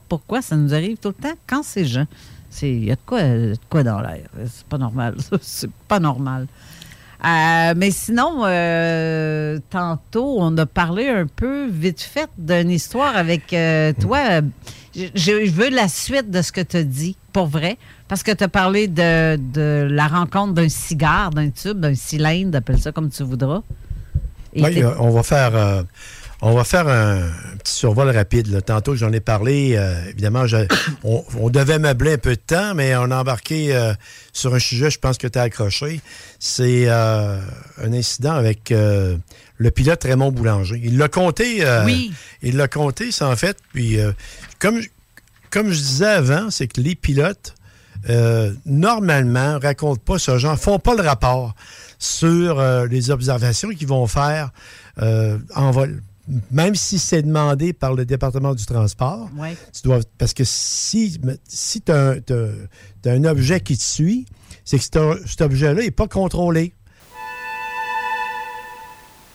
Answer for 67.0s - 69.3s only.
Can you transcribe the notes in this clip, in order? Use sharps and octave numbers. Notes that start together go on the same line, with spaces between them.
B4 A5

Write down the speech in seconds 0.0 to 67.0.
pourquoi ça nous arrive tout le temps quand c'est Jean. C'est- Il y a de quoi, de quoi dans l'air. C'est pas normal. C'est pas normal. Euh, mais sinon, euh, tantôt, on a parlé un peu vite fait d'une histoire avec euh, toi. Je, je veux la suite de ce que tu as dit, pour vrai, parce que tu as parlé de, de la rencontre d'un cigare, d'un tube, d'un cylindre, appelle ça comme tu voudras. Et Oui, euh, on va faire, on va faire un, un petit survol rapide. là. Tantôt, j'en ai parlé. euh, évidemment, je- on, on devait meubler un peu de temps, mais on a embarqué euh, sur un sujet, je pense que tu as accroché. C'est euh, un incident avec euh, le pilote Raymond Boulanger. Il l'a compté. euh, Oui. Il l'a compté, ça, en fait. Puis, euh, comme, je- comme je disais avant, c'est que les pilotes, euh, normalement, racontent pas ce genre, font pas le rapport sur euh, les observations qu'ils vont faire euh, en vol. Même si c'est demandé par le département du transport, Ouais. tu dois, parce que si, si tu as, un objet qui te suit, c'est que cet, objet-là n'est pas contrôlé.